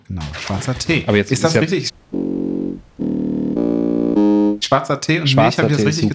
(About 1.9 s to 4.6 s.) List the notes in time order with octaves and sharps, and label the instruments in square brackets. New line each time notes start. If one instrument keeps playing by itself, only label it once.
[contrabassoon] F#1
D#1
A#1
G#2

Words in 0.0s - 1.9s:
Genau, schwarzer Tee. Aber jetzt ist das ist ja- richtig?